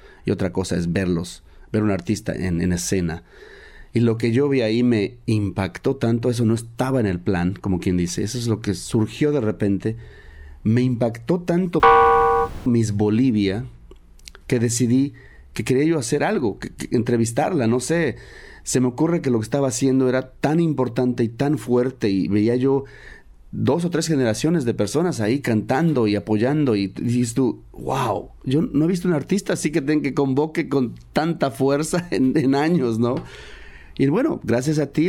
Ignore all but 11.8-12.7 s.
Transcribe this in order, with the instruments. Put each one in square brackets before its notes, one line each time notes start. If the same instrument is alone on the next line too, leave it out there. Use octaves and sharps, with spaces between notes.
[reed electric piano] A#4 G5 B5 C#6 D6 F#6